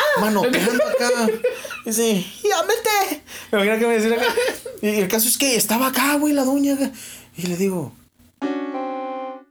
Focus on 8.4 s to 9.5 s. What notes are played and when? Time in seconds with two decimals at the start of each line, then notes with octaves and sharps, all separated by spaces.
8.42 C#4 D4 F#4
8.74 C4